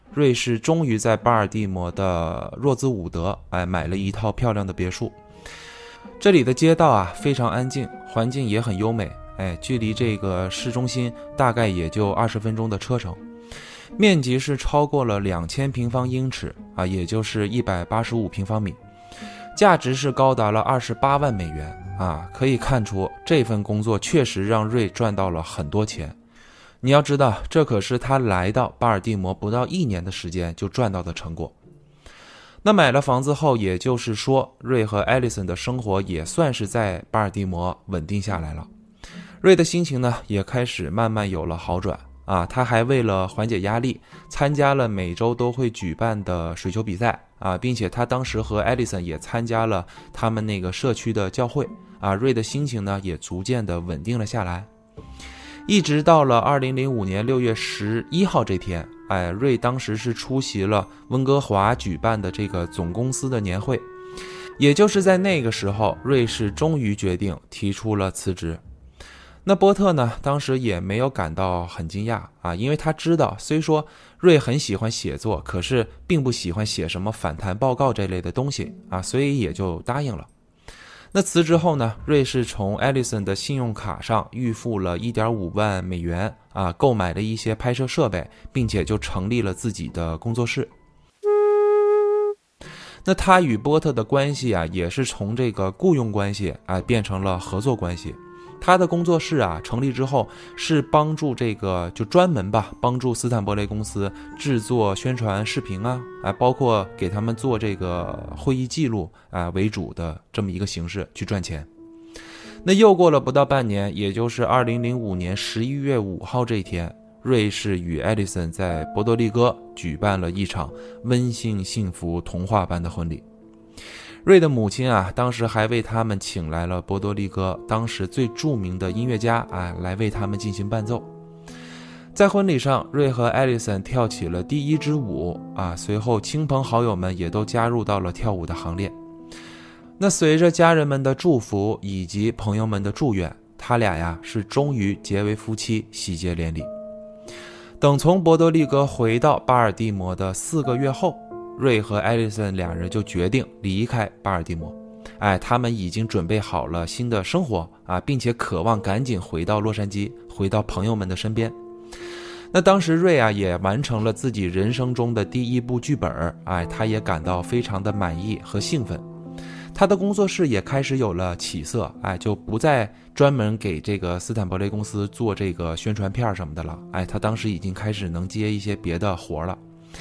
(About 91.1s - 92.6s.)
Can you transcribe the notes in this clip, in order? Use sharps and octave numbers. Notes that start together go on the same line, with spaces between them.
G#4